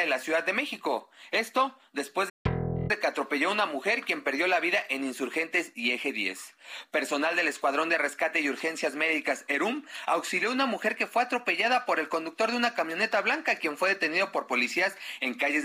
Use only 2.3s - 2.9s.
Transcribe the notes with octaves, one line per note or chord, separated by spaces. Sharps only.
E1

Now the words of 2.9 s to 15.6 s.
de que atropelló a una mujer quien perdió la vida en Insurgentes y Eje 10. Personal del Escuadrón de Rescate y Urgencias Médicas ERUM auxilió a una mujer que fue atropellada por el conductor de una camioneta blanca quien fue detenido por policías en calles